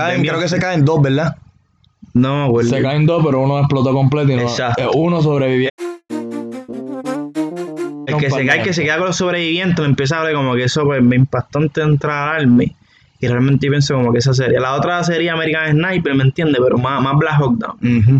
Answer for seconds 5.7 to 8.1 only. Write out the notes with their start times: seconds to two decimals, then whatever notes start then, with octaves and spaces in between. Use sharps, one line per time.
5.79 F4
6.10 A#2 D#4
6.32 D4
6.52 C4
6.68 A#2
6.73 C3 A#3
6.87 D4
6.94 C4
7.04 D3 C4
7.15 D4
7.36 D#3 D#4
7.51 F3
7.57 F4
7.67 D#3
7.77 F4
7.83 D3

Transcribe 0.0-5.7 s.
caen, creo que se caen dos, ¿verdad? No, acuerdo. Se caen dos, pero uno explotó completo y no, Exacto. eh, uno sobrevivió.